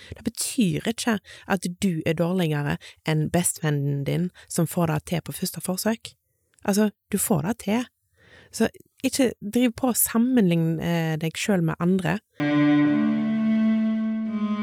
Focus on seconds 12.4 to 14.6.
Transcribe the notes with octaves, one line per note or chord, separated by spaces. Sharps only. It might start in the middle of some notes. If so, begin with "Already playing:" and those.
Already playing: D3
A3
G#3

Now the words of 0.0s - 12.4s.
Det betyr ikke at du er dårligere enn bestevennen din som får det til på første forsøk. Altså, du får det til. Så ikke driv på å sammenligne eh, deg sjøl med andre.